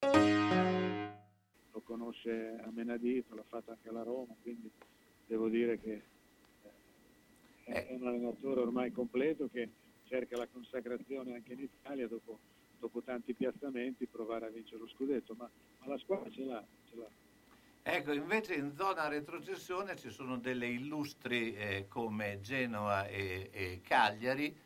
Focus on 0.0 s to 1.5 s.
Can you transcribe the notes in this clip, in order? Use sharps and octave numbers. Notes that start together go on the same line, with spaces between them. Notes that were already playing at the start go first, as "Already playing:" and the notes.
C#4
G#2 D#4
F#3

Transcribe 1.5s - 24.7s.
lo conosce a menadito, l'ha fatto anche alla Roma, quindi devo dire che è un allenatore ormai completo che cerca la consacrazione anche in Italia dopo, dopo tanti piazzamenti, provare a vincere lo scudetto, ma, ma la squadra ce l'ha, ce l'ha. Ecco, invece in zona retrocessione ci sono delle illustri eh, come Genova e, e Cagliari,